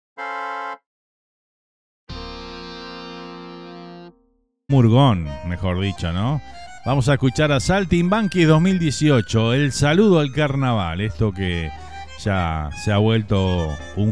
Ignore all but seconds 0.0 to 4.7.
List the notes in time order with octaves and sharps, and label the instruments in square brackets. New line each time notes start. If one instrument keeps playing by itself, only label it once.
[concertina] C#4 A4 C5 F5 B5 C6
[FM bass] D1 [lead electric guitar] F3 C5 [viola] A#3 C4